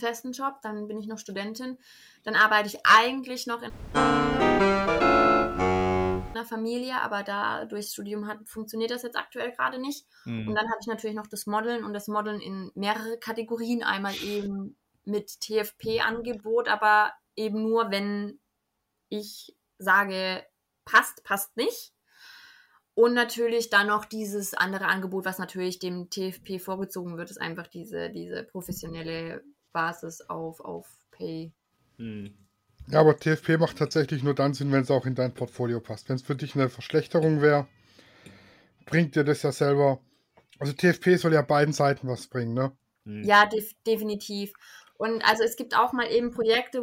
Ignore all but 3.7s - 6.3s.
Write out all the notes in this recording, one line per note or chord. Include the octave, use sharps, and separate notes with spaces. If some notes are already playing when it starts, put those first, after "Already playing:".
D3 A#3 C4
B2 F3 G#3 B3 D#4 G4
G3
E3 E4 A#4 D5
D2 D3 E3 C#4 F4 E5
F#2